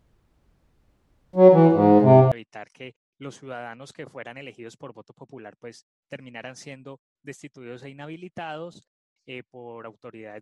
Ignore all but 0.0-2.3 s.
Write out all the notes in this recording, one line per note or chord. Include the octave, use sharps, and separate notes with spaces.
F#3
E3
G#2
C3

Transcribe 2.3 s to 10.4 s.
evitar que los ciudadanos que fueran elegidos por voto popular pues terminaran siendo destituidos e inhabilitados eh, por autoridades